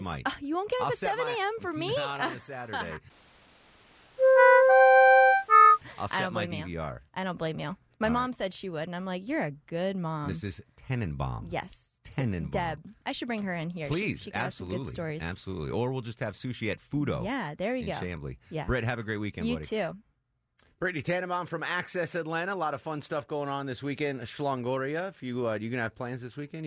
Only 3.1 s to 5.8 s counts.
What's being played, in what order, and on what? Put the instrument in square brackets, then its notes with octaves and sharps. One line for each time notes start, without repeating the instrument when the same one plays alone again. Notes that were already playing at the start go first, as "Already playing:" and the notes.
[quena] C5
[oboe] B4
G5
[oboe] A4 [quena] D#6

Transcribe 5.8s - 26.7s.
I'll I set my blame you. DVR. I don't blame you. My mom said she would, and I'm like, you're a good mom. This is Tenenbaum. yes, Tenenbaum. Deb. I should bring her in here. Please, she, got us absolutely, good stories. absolutely. Or we'll just have sushi at Fudo. Yeah, there you in go. Chamblee. Yeah. Britt, have a great weekend, you buddy. too. Brittany Tannenbaum from Access Atlanta. A lot of fun stuff going on this weekend. Schlongoria. If you uh, you gonna have plans this weekend?